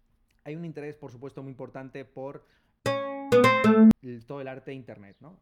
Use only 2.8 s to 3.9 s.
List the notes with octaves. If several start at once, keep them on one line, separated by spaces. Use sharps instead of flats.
C#4
B3
C4
A3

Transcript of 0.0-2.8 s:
hay un interés, por supuesto, muy importante por